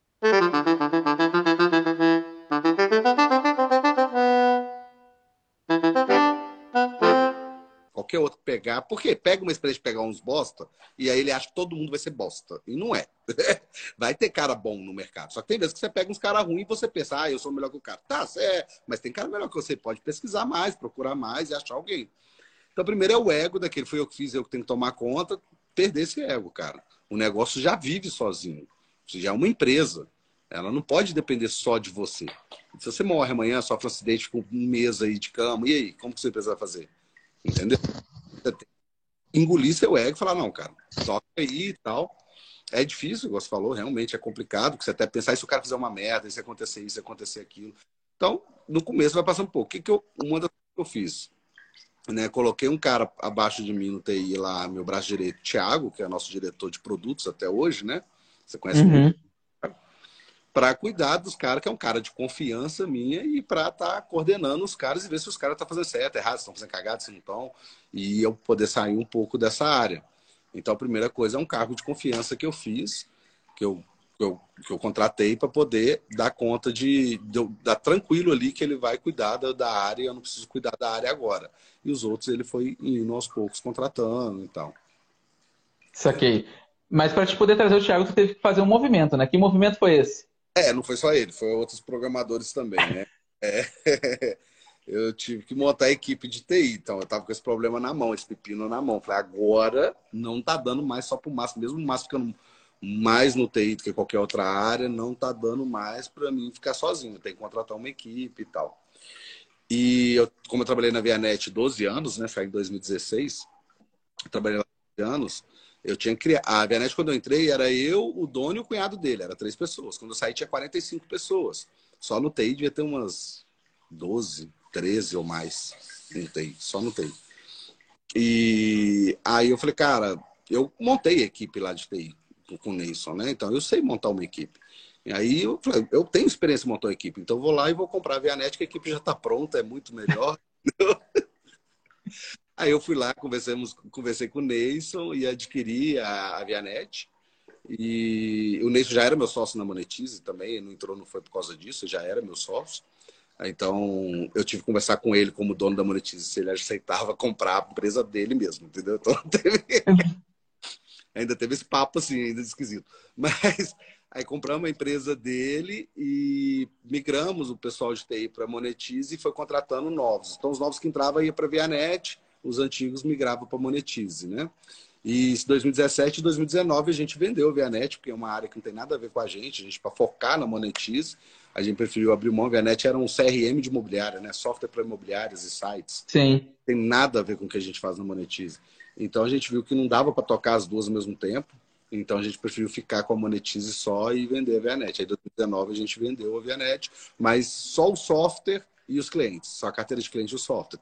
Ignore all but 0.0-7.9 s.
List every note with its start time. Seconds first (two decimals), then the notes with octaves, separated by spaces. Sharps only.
0.24 A3
0.32 G3
0.40 F3
0.53 D3
0.66 E3
0.80 D3
0.93 E3
1.06 D3
1.20 E3
1.34 F3
1.46 E3
1.59 F3
1.72 E3
1.85 E3
1.98 E3
2.51 D3
2.65 E3
2.79 G3
2.92 A3
3.05 B3
3.18 D4
3.31 C4
3.45 D4
3.58 C4
3.71 C4
3.84 D4
3.98 C4
4.11 B3
5.70 E3
5.83 E3
5.96 C4
6.09 G3 B3 D4
6.75 B3
7.02 F3 A3 C4